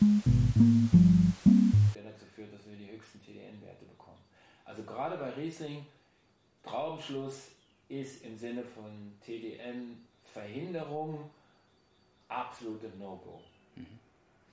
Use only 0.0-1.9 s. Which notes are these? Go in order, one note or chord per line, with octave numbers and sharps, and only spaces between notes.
G#3
G#1 B2
A2 A#3
G1 F3 G3
G3 A#3 C4
G#2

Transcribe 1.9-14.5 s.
der dazu führt, dass wir die höchsten TDN-Werte bekommen. Also gerade bei Riesling, Traubenschluss ist im Sinne von TDN-Verhinderung absolute No-Go. Mhm.